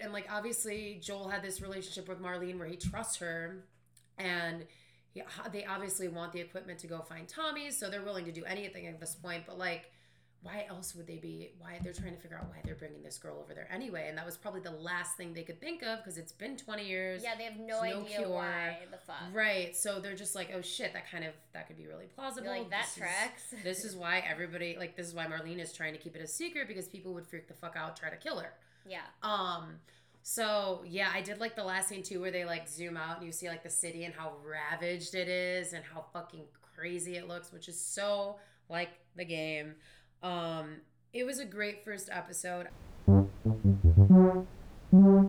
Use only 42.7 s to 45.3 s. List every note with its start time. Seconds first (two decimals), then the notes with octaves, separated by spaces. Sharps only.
43.08 G2
43.45 A2
43.64 G2
43.84 E2
43.97 G2
44.10 F#3
44.93 F#3
44.99 G3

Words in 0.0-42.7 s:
And like obviously Joel had this relationship with Marlene where he trusts her and he, they obviously want the equipment to go find Tommy, so they're willing to do anything at this point. But like, why else would they be? Why they're trying to figure out why they're bringing this girl over there anyway? And that was probably the last thing they could think of because it's been twenty years. Yeah, they have no no idea cure. why the fuck. Right. So they're just like, oh shit, that kind of that could be really plausible. You're like, that This is- tracks. this is why everybody like this is why Marlene is trying to keep it a secret because people would freak the fuck out, try to kill her. Yeah. Um so yeah, I did like the last scene too where they like zoom out and you see like the city and how ravaged it is and how fucking crazy it looks, which is so like the game. Um it was a great first episode.